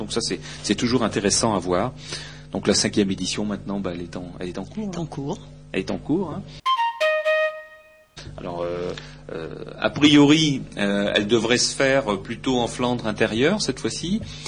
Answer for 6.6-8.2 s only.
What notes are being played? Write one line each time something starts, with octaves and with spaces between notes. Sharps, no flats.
C6
A#5
D#5
D#5